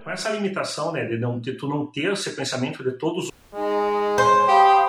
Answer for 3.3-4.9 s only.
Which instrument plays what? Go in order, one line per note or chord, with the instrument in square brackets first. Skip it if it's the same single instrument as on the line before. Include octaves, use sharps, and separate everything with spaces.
[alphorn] G#3 [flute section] D#4 D#5 G#5
[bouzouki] C5 [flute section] C#5 G#5 C6
[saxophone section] G4 [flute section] F5 B5 D#6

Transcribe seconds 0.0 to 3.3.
Com essa limitação, né, de não ter, tu não ter o sequenciamento de todos os